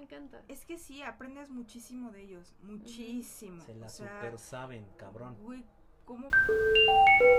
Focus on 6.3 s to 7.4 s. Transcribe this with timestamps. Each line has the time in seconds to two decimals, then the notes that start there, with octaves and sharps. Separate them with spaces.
6.33 G6
6.49 A4
6.75 F7
6.88 G5
7.07 C#7
7.20 B4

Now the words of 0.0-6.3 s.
encanta. Es que sí, aprendes muchísimo de ellos, muchísimo. Se la o sea, super saben, cabrón. Güey, ¿cómo